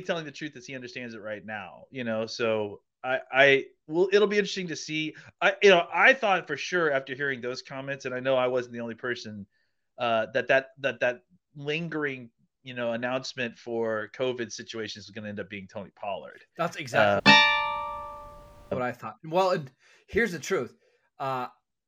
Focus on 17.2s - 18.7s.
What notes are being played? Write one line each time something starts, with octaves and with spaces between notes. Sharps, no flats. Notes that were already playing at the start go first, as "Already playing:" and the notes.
D5 A5 A#5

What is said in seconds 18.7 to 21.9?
Um, what I thought. Well, and here's the truth. Uh,